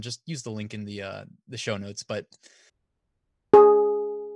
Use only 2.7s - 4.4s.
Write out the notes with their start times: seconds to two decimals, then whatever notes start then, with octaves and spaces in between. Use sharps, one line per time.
3.54 G#4